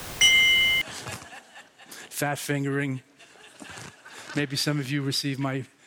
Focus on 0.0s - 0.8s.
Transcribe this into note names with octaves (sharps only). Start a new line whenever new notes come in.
C7 F#7 G7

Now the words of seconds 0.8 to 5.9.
fat fingering. Maybe some of you receive my